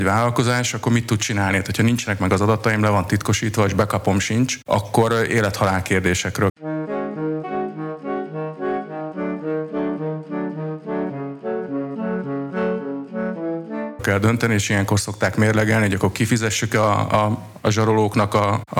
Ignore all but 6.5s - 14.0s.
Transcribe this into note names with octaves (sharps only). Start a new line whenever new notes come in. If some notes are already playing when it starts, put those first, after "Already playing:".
D#3
G#3 C#4 F#4
D#3
G#3 C#4 F#4
D#3
G#3 C#4 F#4
D#3
G#3 C#4 F#4
D#3
F#3 A3 D4
D#3
F#3 A3 D4
D#3
F#3 A3 D4
D#3
F#3 A3 D4
C#3
F#3 A3
C#3
F#3 A3
C#3
F#3 A3
C#3
F#3 A3
E3
A3 D4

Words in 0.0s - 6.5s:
vállalkozás, akkor mit tud csinálni? Hát, hogyha nincsenek meg az adataim, le van titkosítva, és backupom sincs, akkor élethalál kérdésekről